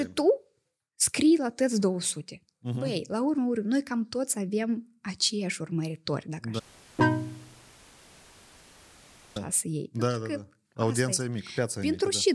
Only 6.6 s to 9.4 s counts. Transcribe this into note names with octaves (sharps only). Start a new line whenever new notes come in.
G#2 B2 D#4 B5 G6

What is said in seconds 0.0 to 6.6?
Și tu scrii la tăți 200. Uh-huh. Băi, la urmă, urmă, noi cam toți avem aceiași urmăritori, dacă da.